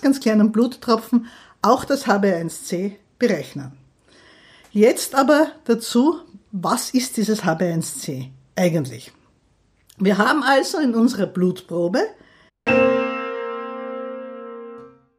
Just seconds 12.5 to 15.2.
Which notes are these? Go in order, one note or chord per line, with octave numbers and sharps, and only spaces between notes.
A#3 C4 E7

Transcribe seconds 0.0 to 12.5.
ganz kleinen Bluttropfen auch das HB1C berechnen. Jetzt aber dazu, was ist dieses HB1C eigentlich? Wir haben also in unserer Blutprobe